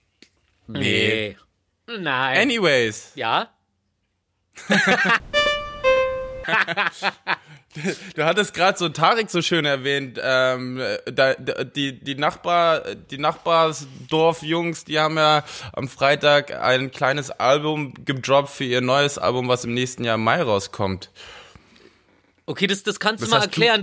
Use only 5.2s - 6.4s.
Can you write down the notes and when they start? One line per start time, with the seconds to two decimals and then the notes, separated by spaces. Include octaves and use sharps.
5.34 D5
5.83 C5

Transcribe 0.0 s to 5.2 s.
Nee. Nein. Anyways, ja?